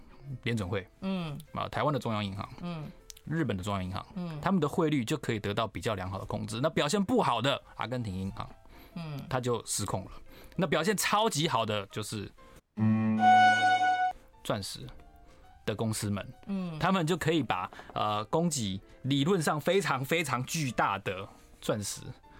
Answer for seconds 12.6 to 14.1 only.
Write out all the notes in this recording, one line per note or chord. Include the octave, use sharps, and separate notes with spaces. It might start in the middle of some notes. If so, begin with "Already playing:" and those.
A2
F#5